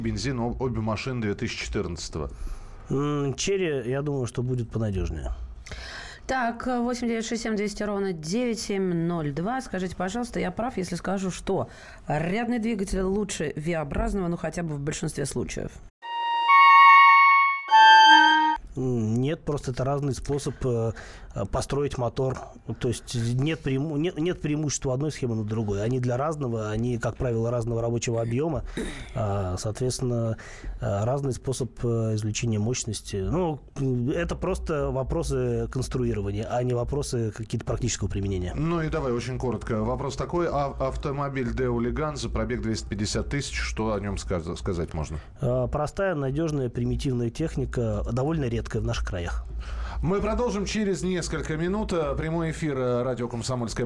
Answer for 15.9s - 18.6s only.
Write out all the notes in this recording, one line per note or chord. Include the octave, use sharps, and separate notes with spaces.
A#5
C#6
A5 G6
D#4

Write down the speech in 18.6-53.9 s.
Нет, просто это разный способ э, э, построить мотор. То есть нет, преиму- нет, нет преимущества одной схемы над другой. Они для разного, они, как правило, разного рабочего объема. А, Соответственно, э, разный способ извлечения мощности. Ну, это просто вопросы конструирования, а не вопросы какие-то практического применения. Ну и давай очень коротко. Вопрос такой. А автомобиль Deo Leganza, пробег 250 тысяч, что о нем сказ- сказать можно? Э, Простая, надежная, примитивная техника, довольно редкая в наших краях. Мы продолжим через несколько минут. Э, Прямой эфир э, радио «Комсомольская